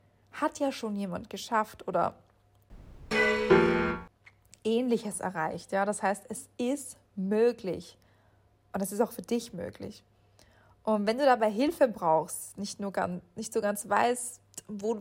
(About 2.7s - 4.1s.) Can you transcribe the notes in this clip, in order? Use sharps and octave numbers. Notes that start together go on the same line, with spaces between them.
G#3 B4
D#2 F3 G4